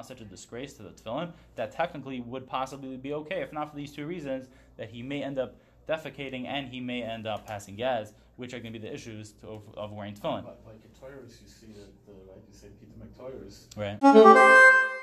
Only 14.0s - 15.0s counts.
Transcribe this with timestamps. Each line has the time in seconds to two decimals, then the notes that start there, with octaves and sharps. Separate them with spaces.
14.03 C#4
14.14 A3
14.24 G4
14.35 C5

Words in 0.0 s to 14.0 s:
such a disgrace to the tefillin, that technically would possibly be okay, if not for these two reasons, that he may end up defecating and he may end up passing gas, which are going to be the issues to, of, of, wearing tefillin. Like, like in Torahs, you see that, the, right, you say pitum haketores, right.